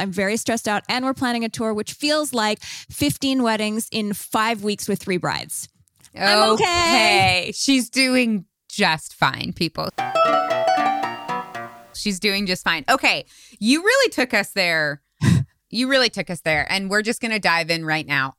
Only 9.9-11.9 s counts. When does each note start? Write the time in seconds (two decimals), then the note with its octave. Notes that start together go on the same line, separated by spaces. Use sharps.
9.98 B2 G5
10.15 E5
10.25 A#3 D4
10.33 F#5
10.50 B2 E5
10.67 F#5
10.77 A#3 D4
10.86 G5
11.03 A#2 A#5
11.28 F#3 B3
11.55 A#2